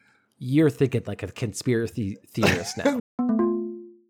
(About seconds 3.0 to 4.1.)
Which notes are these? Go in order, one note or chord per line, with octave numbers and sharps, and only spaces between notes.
B3
A3
F4